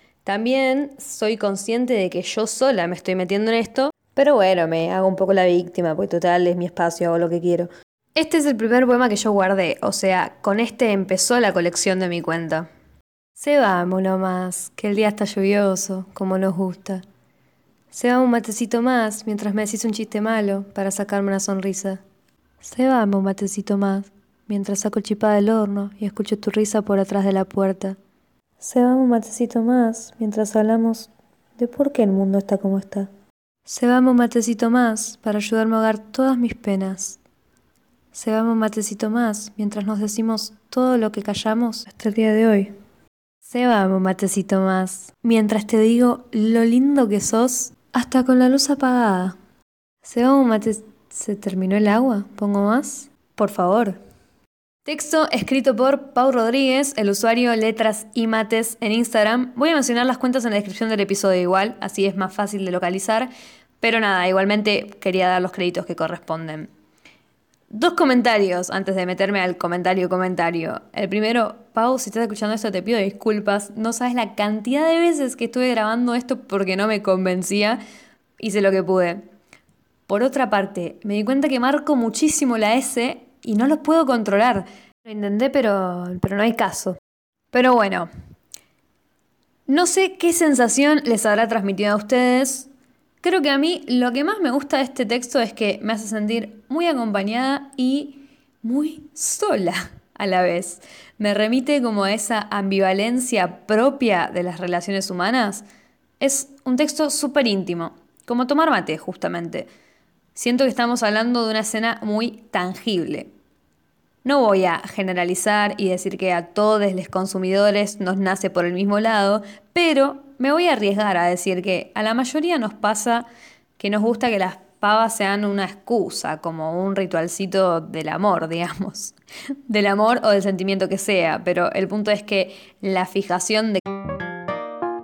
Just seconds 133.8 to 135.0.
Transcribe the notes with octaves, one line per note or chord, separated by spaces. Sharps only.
G3
D#2 C#5
F3 G#6
A#3 D#4 D5
F4 G#5